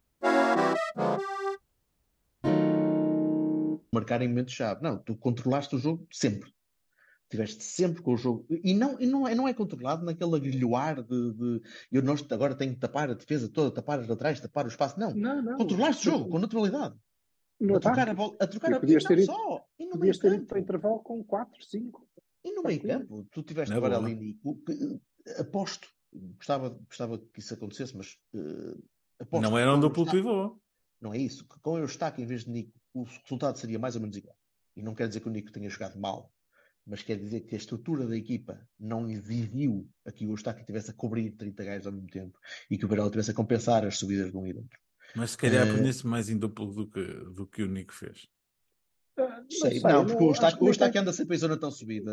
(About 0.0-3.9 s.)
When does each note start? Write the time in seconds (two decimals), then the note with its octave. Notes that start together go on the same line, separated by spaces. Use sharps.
0.23 A#3 C#4 E4 F#4 C#5 F5
0.55 E3 G3 C4 E4 F#4 G4
0.74 D#5 E5
0.97 D3 F3 F#3 G#3 A#3 B3
1.17 G4
2.44 D#3 F#3 A3 C#4 D#4 F4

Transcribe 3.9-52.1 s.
marcar em momento-chave. Não, tu controlaste o jogo sempre. Tiveste sempre com o jogo. E não, e não, é, não é controlado naquele agrilhoar de, de eu não, agora tenho que tapar a defesa toda, tapar as laterais, tapar o espaço. Não, não, não. controlaste o jogo com naturalidade. No a trocar a bola, a trocar a ter ido- só. E no meio Podias ter ido campo. para intervalo com 4, 5. E no meio campo, tu tiveste agora ali, eh, aposto, gostava, gostava que isso acontecesse, mas aposto Não era um duplo pivô. Não é isso, que com o Eustáquio em vez de Nico, o resultado seria mais ou menos igual. E não quer dizer que o Nico tenha jogado mal, mas quer dizer que a estrutura da equipa não exigiu a que o Eustáquio tivesse a cobrir 30 gajos ao mesmo tempo e que o Varela tivesse a compensar as subidas de um e do outro. Mas se calhar Eh, punha-se mais em duplo do que, do que o Nico fez. Ah, Sei, sei, não, porque o acho Eustáquio, que anda sempre em zona tão subida